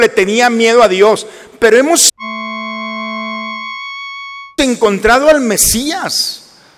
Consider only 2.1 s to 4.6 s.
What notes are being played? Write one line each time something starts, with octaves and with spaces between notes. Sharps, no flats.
A3 C6 C#6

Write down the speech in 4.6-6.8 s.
encontrado al Mesías.